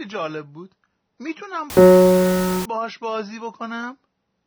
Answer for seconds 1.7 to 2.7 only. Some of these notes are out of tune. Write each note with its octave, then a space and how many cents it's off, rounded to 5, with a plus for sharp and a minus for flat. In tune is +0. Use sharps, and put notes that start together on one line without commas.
F#3 -15